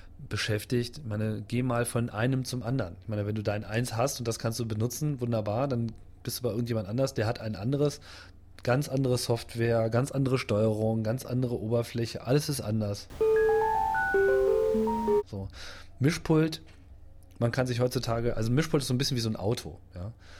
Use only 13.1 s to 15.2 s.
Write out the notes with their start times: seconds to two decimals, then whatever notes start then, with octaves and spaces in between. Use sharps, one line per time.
13.21 A4
13.36 G#6
13.49 G#5
13.61 A5
13.75 G5
13.95 F#6
14.14 G4
14.28 C5
14.48 A4
14.74 A3
14.87 A#5
15.08 G#4